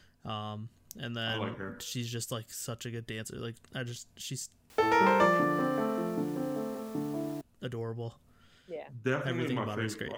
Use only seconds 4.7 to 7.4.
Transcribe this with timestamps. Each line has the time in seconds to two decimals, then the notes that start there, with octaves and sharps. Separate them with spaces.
4.78 A2 A4
4.92 A#4
5.00 G3
5.07 C5
5.20 F3 D5
5.39 D3
5.59 C4
5.78 A3
5.98 F3
6.17 D3
6.36 C4
6.56 A3
6.75 A3
6.95 D3
7.14 E4